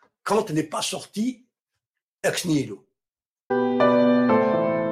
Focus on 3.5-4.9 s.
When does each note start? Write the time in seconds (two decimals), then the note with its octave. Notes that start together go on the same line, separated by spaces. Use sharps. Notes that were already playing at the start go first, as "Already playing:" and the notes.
Already playing: B2 G4 B4
3.80 B2 B4 D5
4.29 A2 A4 C5
4.53 E3